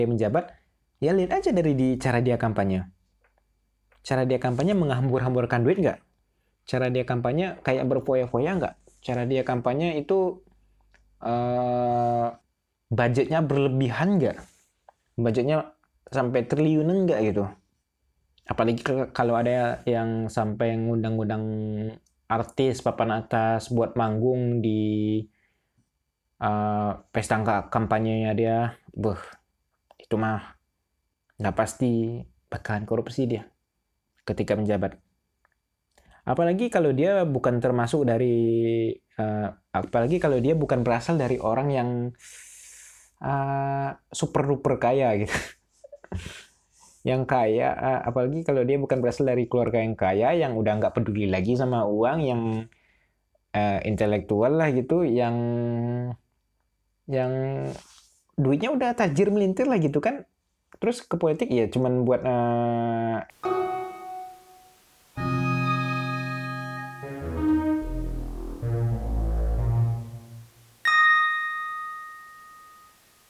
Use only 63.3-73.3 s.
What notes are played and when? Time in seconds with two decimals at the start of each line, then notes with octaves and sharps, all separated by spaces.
63.44 F#4 D#6
65.17 C3 F3 D#5 G#5 D#6
67.03 C#3
67.21 E2
67.37 D#4
67.81 E1
68.62 A#2
68.91 A1
69.58 A#2
70.85 D#6 A#6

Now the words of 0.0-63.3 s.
dia menjabat, ya lihat aja dari di cara dia kampanye. Cara dia kampanye menghambur-hamburkan duit enggak? Cara dia kampanye kayak berfoya-foya enggak? Cara dia kampanye itu uh, budgetnya berlebihan enggak? Budgetnya sampai triliunan enggak gitu? Apalagi kalau ada yang sampai ngundang-ngundang artis papan atas buat manggung di uh, pesta kampanyenya dia, beh, itu mah nggak pasti bakalan korupsi dia ketika menjabat. Apalagi kalau dia bukan termasuk dari, uh, apalagi kalau dia bukan berasal dari orang yang uh, super duper kaya gitu. yang kaya, uh, apalagi kalau dia bukan berasal dari keluarga yang kaya, yang udah nggak peduli lagi sama uang, yang uh, intelektual lah gitu, yang yang duitnya udah tajir melintir lah gitu kan terus ke politik ya cuman buat uh,